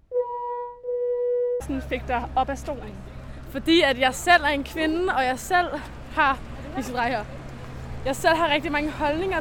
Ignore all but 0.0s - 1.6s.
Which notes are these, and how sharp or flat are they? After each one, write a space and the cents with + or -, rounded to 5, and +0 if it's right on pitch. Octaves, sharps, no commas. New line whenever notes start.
B4 -35
B4 -20